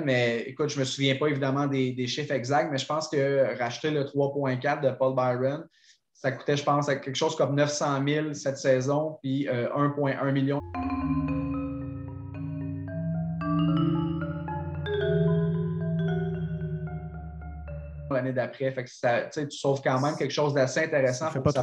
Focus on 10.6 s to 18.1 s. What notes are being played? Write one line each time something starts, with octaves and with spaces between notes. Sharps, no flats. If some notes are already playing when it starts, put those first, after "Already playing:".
Already playing: F2
D2 C4
C#4
C4
D#3
C3 C#4
C3
G2
G2
D#3 C#4
G2
E3
D2
E3 D4
D#4
C#3
E4
F2
D3
F2
D3
G#4
G4
E3 F#4
G#2
G#2
E3
G4
D2 F#4
D#3
D#3
D2
D2
D2
D3